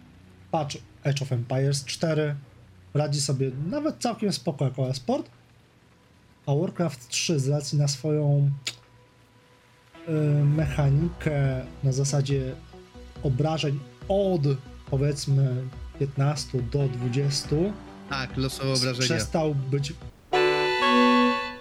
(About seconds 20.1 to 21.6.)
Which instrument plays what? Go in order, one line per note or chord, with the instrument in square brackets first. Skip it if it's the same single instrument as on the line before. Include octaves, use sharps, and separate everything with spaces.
[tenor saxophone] D3 [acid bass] F#4 [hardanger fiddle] B4 A5
[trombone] B3 [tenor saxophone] C#5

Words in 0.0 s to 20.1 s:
Patrz, Age of Empires 4 radzi sobie nawet całkiem spoko jako esport, a Warcraft 3 z racji na swoją y, mechanikę na zasadzie obrażeń od powiedzmy 15 do 20 Tak, losowe obrażenia. przestał być